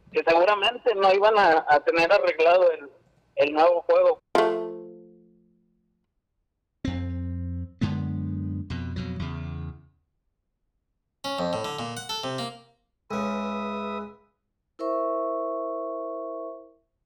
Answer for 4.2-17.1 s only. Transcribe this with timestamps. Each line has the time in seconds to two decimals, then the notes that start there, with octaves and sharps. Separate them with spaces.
4.35 F3 A3
6.85 F2 C4
7.81 F#2 D3 G#3 B3
8.70 F2 B2
8.96 F2 B2 F#3
9.19 E2 C#3
11.24 C#4
11.39 F2
11.53 A2
11.65 D3
11.79 A#2
11.97 F#5
12.09 A4
12.24 C3
12.38 A#3
13.11 C#2 C#3 B4 E5 D#6
14.79 E4 A#4 C5 E5 C#6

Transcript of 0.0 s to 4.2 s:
que seguramente no iban a, a tener arreglado el, el nuevo juego